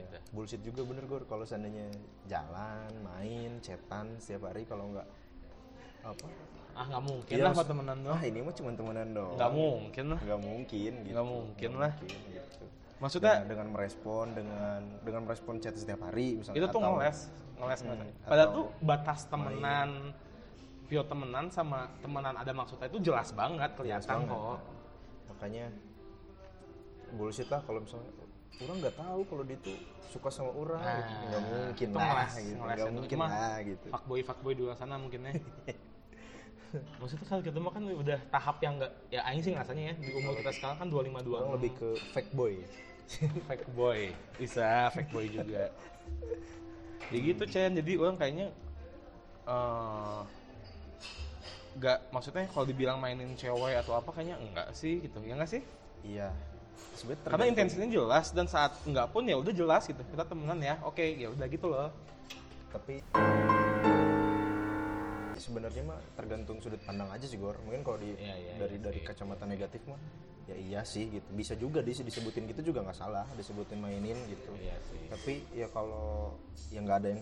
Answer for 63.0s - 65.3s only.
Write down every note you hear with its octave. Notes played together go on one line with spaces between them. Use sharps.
G#1 G#2 E3 A3 C#4 C5 C6
C5 C6
G#1 G#2 D#3 G#3 C#4 A4 A5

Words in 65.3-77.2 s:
sebenarnya mah tergantung sudut pandang aja sih Gor. Mungkin kalau di Iya, iya, dari iya dari sih. kacamata negatif mah ya iya sih gitu. Bisa juga dis disebutin gitu juga nggak salah disebutin mainin gitu. Iya sih. tapi ya kalau ya nggak ada yang